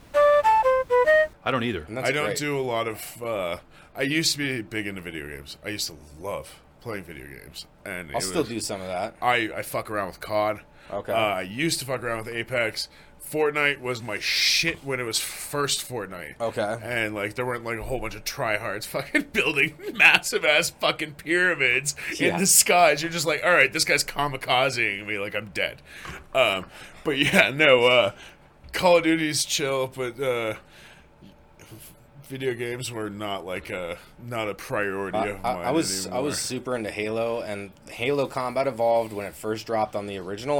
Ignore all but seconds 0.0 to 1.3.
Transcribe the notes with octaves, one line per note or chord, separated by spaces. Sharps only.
D5
A5
C5
B4
D#5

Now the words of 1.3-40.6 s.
I don't either. I don't great. do a lot of. Uh, I used to be big into video games. I used to love playing video games, and I'll still was- do some of that. I, I fuck around with COD. Okay. Uh, I used to fuck around with Apex. Fortnite was my shit when it was first Fortnite. Okay. And like there weren't like a whole bunch of tryhards fucking building massive ass fucking pyramids Yeah. in the skies. You're just like, all right, this guy's kamikazing me like I'm dead. Um, but yeah, no. Uh, Call of Duty's chill, but uh, video games were not like a not a priority of I, mine I was I was super into Halo, and Halo Combat Evolved when it first dropped on the original